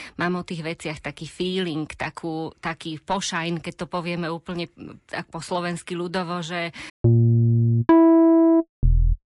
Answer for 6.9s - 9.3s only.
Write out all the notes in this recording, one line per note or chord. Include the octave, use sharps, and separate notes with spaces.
A#2
E4
E1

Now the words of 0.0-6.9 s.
mám o tých veciach taký feeling, takú, taký pošajn, keď to povieme úplne tak po slovensky ľudovo, že,